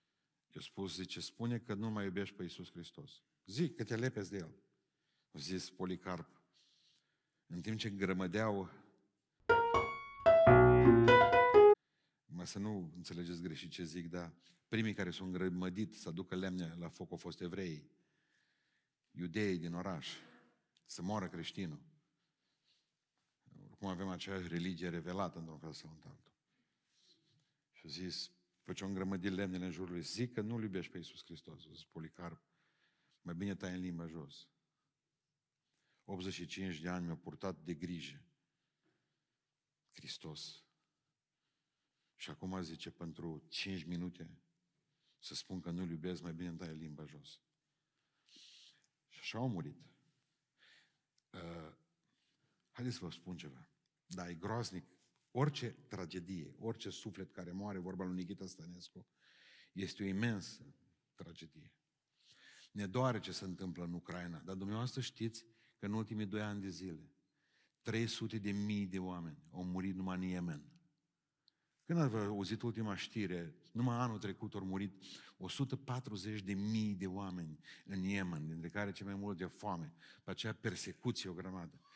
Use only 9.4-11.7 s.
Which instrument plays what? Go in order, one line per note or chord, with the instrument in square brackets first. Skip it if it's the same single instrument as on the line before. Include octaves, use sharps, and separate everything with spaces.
[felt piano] A#4
C#6
E5
B1
A#2
B4
F5
B4
G#4